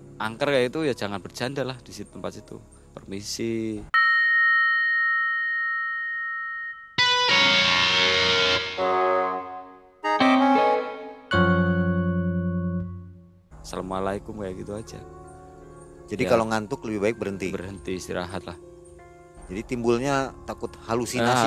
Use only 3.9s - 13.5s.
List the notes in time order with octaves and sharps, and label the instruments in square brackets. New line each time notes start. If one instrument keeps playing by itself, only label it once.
[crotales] E6 A#6
[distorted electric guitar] B4
A#4 C#5
[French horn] F#2 [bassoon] F#3 [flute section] G#4 F#5 C6
[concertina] D#4 G#4 A#5
[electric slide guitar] C4 C#5 G5 [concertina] D#5 E5 D6
[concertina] C#4
[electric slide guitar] A4 B4 D#5
[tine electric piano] F#2 F3 C#5 C#6 F#6